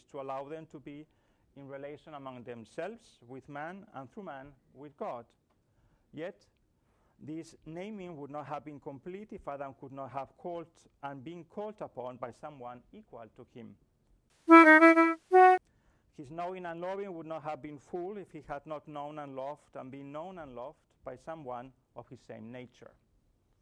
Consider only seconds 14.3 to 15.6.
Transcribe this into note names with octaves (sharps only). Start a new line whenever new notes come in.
E4
D#4
E4
E4
F#4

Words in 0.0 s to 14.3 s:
to allow them to be in relation among themselves with man and through man with God. Yet, this naming would not have been complete if Adam could not have called and been called upon by someone equal to him.